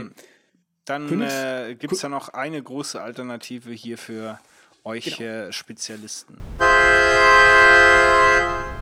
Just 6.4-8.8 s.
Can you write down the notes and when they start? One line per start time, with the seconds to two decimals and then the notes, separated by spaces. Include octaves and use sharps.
6.61 F4 G#4 C5 E5 C6 G6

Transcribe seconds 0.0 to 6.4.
Ähm, dann Königs- äh, gibt es ja noch eine große Alternative hier für euch äh, Spezialisten.